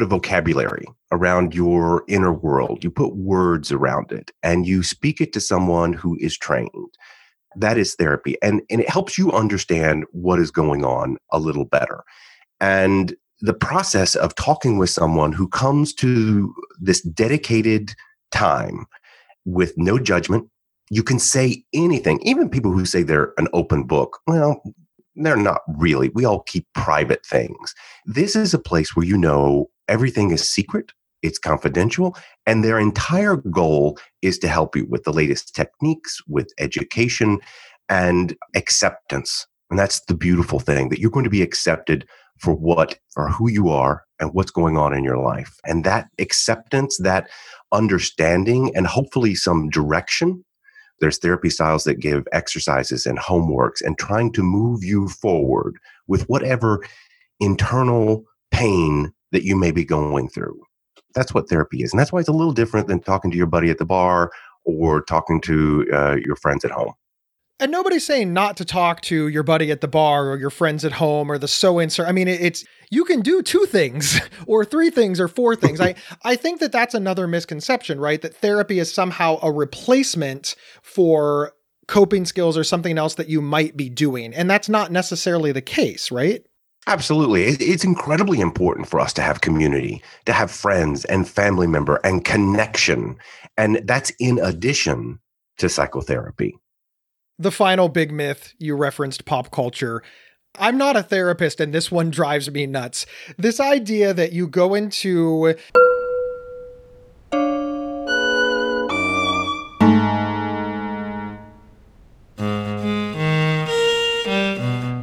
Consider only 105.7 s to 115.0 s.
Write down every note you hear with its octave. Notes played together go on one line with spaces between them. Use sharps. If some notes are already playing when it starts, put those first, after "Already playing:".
B4
D4 C#5 F5
A#3 G#4 B4 F#6
F#2 D#4 D6
G#2 A3
G#2
G#3
D#3
A#4
G3
B2